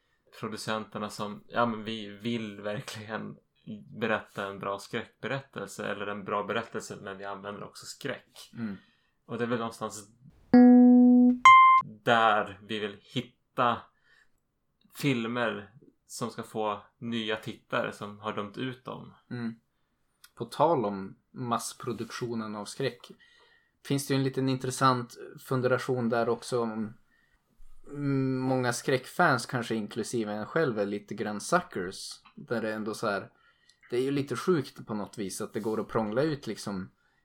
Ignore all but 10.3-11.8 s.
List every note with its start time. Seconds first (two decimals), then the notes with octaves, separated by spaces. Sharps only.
10.54 B3
11.45 C6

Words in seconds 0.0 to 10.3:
producenterna som ja men vi vill verkligen berätta en bra skräckberättelse eller en bra berättelse men vi använder också skräck. Mm. Och det är väl någonstans